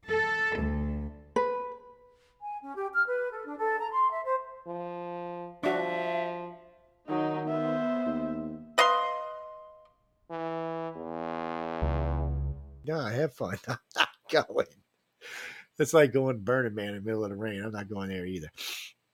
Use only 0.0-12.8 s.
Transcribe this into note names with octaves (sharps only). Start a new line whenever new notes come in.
A4
D2
B4
G#5
C#4
G4
F6
B4
A4
D4
A4
A#5
C6
E5
C5
F3
F3 D4 F#4 E5
D#3 F#3 D#4
B3 C5 E5
D#2
B4 D#5 F5 C6
E3
E2
C#2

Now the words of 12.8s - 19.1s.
No, have fun. I'm not going. It's like going Burning Man in the middle of the rain. I'm not going there either.